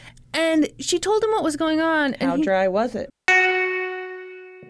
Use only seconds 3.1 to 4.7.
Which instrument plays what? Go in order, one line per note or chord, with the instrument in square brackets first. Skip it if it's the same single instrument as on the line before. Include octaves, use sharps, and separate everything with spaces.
[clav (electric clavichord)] F#4